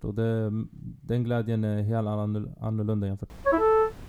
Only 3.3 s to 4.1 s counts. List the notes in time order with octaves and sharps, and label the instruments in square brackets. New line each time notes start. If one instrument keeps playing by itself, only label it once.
[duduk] C#5
E4
A4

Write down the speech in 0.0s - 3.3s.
Och det, den glädjen är helt annorl- annorlunda jämfört